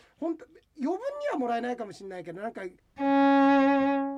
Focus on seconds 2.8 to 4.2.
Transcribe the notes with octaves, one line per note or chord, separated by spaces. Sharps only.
C#4